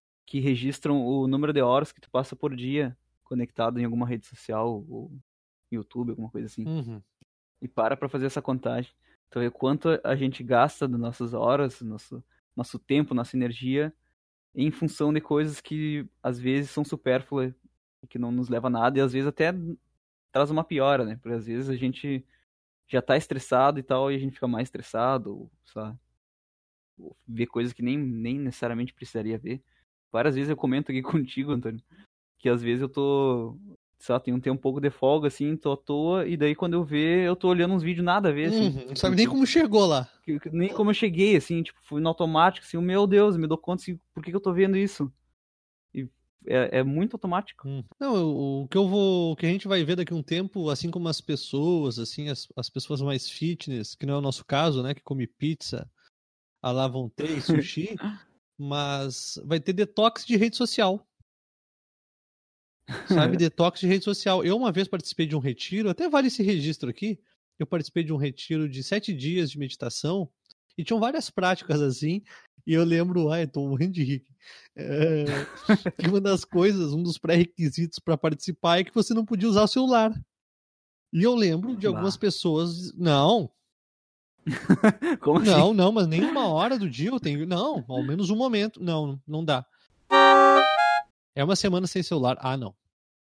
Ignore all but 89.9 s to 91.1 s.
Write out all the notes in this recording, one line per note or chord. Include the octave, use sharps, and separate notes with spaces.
C#4 G4 G5 A#5
D#5 G5
F5 G#5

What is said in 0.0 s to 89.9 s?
que registram o número de horas que tu passa por dia conectado em alguma rede social, ou YouTube, alguma coisa assim. Uhum. E para pra fazer essa contagem. Então, é quanto a gente gasta das nossas horas, nosso, nosso tempo, nossa energia em função de coisas que às vezes são supérfluas, que não nos leva a nada e às vezes até traz uma piora, né? Porque às vezes a gente já tá estressado e tal e a gente fica mais estressado, ou, sabe? Ou ver coisas que nem, nem necessariamente precisaria ver. Várias vezes eu comento aqui contigo, Antônio, que às vezes eu tô só tem um, tem um pouco de folga, assim, tô à toa, e daí quando eu ver, eu tô olhando uns vídeos nada a ver, assim. Uhum, não sabe nem como chegou lá. Nem como eu cheguei, assim, tipo, fui no automático, assim, meu Deus, me dou conta, assim, por que, que eu tô vendo isso? É, é muito automático. Hum. Não, o, que eu vou, o que a gente vai ver daqui a um tempo, assim como as pessoas, assim, as, as pessoas mais fitness, que não é o nosso caso, né, que come pizza, a lá vão ter sushi, mas vai ter detox de rede social sabe? Detox de rede social. Eu uma vez participei de um retiro, até vale esse registro aqui. Eu participei de um retiro de sete dias de meditação e tinham várias práticas assim. E eu lembro, ai, tô morrendo de rir. É, que uma das coisas, um dos pré-requisitos para participar é que você não podia usar o celular. E eu lembro de algumas pessoas. Não. Como assim? Não, não, mas nem uma hora do dia eu tenho. Não, ao menos um momento. Não, não dá.